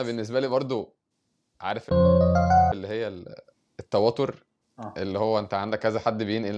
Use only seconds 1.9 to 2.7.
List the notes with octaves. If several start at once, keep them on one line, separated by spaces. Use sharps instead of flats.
F2 C#3 F3 C5
C#5
D#5
F5
F#5